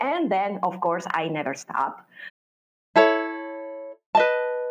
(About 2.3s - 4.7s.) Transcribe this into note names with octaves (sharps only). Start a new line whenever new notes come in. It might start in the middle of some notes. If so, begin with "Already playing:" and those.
E4 A4 C#5
B4 D#5 A5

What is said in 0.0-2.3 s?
And then, of course, I never stop.